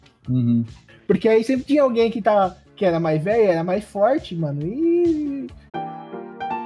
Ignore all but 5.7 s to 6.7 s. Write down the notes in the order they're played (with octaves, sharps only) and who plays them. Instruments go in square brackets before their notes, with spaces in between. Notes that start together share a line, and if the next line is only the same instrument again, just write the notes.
[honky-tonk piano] E3 A#3 D4 G4 [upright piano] G5
[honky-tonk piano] G3 A#3 F4 A#4
[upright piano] G5
[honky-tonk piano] A#3 F4 [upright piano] A5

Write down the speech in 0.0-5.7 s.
Uhum. Porque aí sempre tinha alguém que, tá, que era mais velho, era mais forte, mano, e